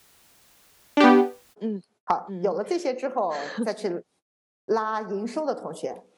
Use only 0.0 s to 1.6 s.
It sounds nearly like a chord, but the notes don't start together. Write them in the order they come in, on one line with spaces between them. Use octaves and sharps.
D4 G4 B3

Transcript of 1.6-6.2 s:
嗯。好，有了这些之后，再去拉营收的同学。